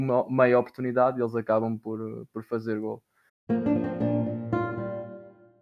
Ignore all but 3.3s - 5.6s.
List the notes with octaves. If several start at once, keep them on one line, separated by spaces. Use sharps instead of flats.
F3 A#3
D4
F3
C4
A#2 D4
A#2
G3 F4
G3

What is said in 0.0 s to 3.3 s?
uma meia oportunidade e eles acabam por, por fazer gol.